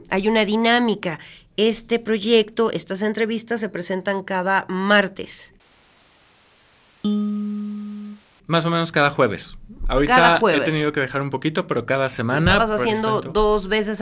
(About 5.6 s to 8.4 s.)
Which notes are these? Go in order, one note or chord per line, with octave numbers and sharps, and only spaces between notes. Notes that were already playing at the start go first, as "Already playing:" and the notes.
G#3